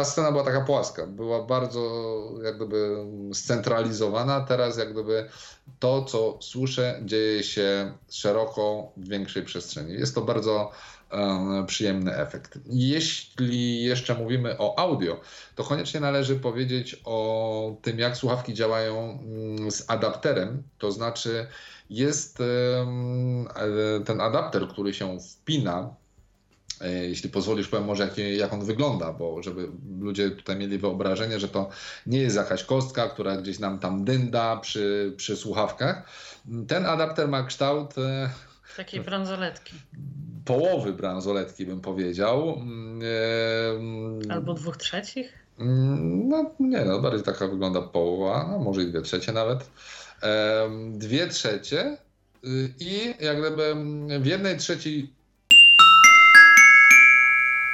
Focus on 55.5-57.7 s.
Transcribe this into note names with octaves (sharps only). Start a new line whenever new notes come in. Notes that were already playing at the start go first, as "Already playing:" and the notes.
F7
E6
C7
G#6
C#7
D7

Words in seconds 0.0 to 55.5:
scena była taka płaska, była bardzo jak gdyby scentralizowana. Teraz jak gdyby to, co słyszę, dzieje się szeroko w większej przestrzeni. Jest to bardzo przyjemny efekt. Jeśli jeszcze mówimy o audio, to koniecznie należy powiedzieć o tym, jak słuchawki działają um, z adapterem, to znaczy jest um, ten adapter, który się wpina E, jeśli pozwolisz, powiem może jak, jak on wygląda, bo żeby ludzie tutaj mieli wyobrażenie, że to nie jest jakaś kostka, która gdzieś nam tam dynda przy, przy słuchawkach. Ten adapter ma kształt e, Takiej bransoletki. Połowy bransoletki bym powiedział. E, Albo dwóch trzecich? No nie, no bardziej taka wygląda połowa, no może i dwie trzecie nawet. Dwie trzecie y, i jak gdyby w jednej trzeciej